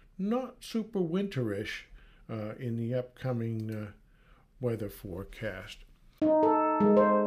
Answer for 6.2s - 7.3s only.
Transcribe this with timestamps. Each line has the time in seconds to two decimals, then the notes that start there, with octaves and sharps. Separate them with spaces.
6.22 D#4
6.43 A4
6.80 G#3
6.97 C5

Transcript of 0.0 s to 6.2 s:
not super winterish uh, in the upcoming uh, weather forecast.